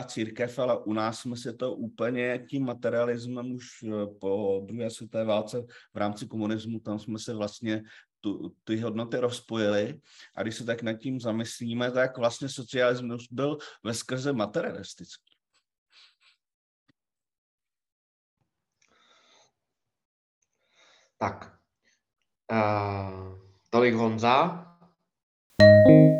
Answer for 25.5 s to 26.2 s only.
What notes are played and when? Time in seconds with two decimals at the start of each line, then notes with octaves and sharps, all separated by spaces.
25.59 G#2 D#5
25.85 D#3 C4